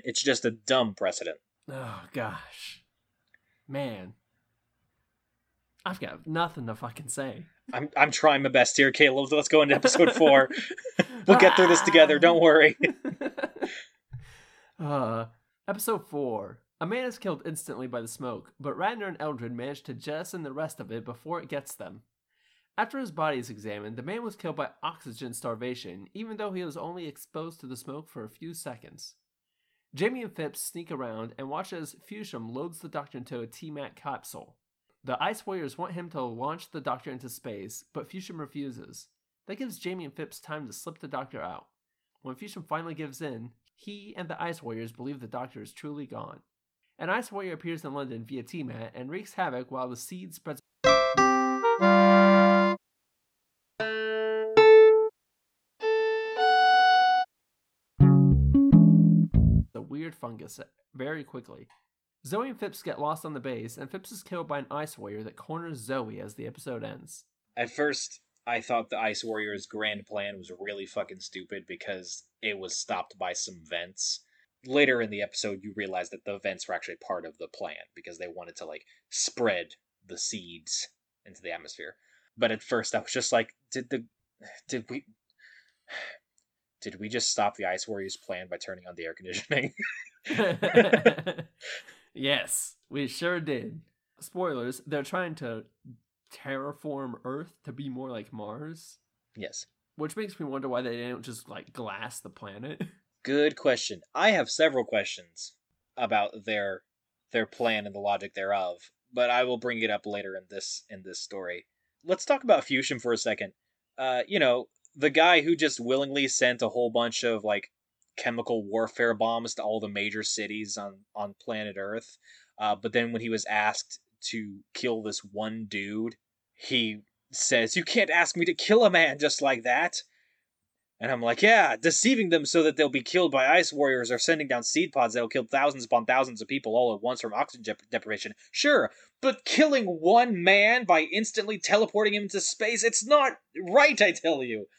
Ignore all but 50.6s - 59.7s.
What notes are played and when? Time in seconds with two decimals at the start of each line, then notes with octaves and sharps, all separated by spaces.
50.84 C5 E5 D6
51.18 C4 G4
51.63 A#4
51.81 G3 F4 F5
53.80 A3
54.57 A4
55.81 A4
56.38 F#5
58.00 C#3 F#3
58.31 C#2
58.54 C#4
58.72 E3 G#3 C#4 D4
59.34 A1 D#2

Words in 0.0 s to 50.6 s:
It's just a dumb precedent. Oh gosh, man, I've got nothing to fucking say. I'm I'm trying my best here, Caleb. Let's go into episode four. we'll get through this together. Don't worry. uh, episode four. A man is killed instantly by the smoke, but Radnor and Eldred manage to jettison the rest of it before it gets them. After his body is examined, the man was killed by oxygen starvation, even though he was only exposed to the smoke for a few seconds. Jamie and Phipps sneak around and watch as Fewsham loads the doctor into a T-Mat capsule. The Ice Warriors want him to launch the doctor into space, but Fewsham refuses. That gives Jamie and Phipps time to slip the doctor out. When Fewsham finally gives in, he and the Ice Warriors believe the doctor is truly gone. An Ice Warrior appears in London via T-Mat and wreaks havoc while the seed spreads